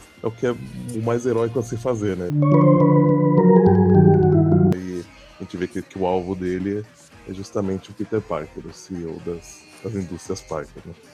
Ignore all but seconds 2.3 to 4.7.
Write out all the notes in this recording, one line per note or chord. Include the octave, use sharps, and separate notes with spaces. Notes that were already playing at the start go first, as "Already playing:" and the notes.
Already playing: D3
C#5
F3 B4
C5
D3 B4
F3
F#3 A#4
G#4
G2 G4
G#4
G#4
D#3 G4
F#4
G2
E4
F#3 F4